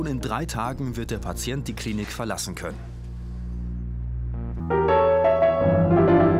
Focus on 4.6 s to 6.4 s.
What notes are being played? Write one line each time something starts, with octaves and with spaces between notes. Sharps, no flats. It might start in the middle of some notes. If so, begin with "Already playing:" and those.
Already playing: E2 E3
G4 A#4
A4 C#5
C#5 E5
C#5 E5
G1 F2 E3
F4
E4 G4
D4 F4
E4 G4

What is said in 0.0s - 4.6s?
in drei Tagen wird der Patient die Klinik verlassen können.